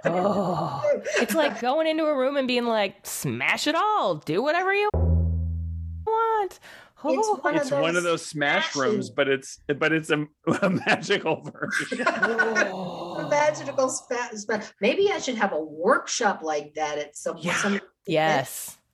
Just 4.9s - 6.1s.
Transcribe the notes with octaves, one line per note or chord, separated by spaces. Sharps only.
E2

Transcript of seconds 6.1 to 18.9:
want. Oh, one It's one of those smash smashing- rooms, but it's but it's a, a magical version. A magical spa, spa- Maybe I should have a workshop like that at some, Yeah. some yes.